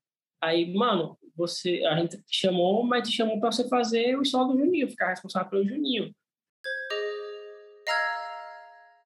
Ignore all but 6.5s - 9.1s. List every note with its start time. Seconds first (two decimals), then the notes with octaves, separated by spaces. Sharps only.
6.64 C5 G#6
6.90 G#4 D#5 D6
7.87 D#5 F5 A#5 E6 F6 G#6